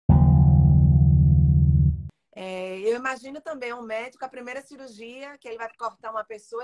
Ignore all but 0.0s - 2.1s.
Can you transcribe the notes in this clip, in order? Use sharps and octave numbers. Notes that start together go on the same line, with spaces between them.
F#1 D#2 F3